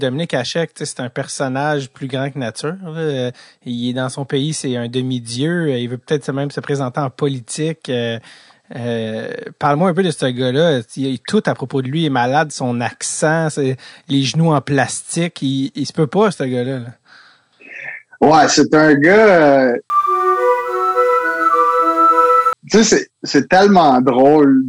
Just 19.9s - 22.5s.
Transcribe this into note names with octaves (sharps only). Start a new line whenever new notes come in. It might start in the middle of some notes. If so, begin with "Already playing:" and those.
Already playing: D6
F#4
B4
F#4 E6
B4
E4 F#6
E6
B4 D6
E6
E4
B4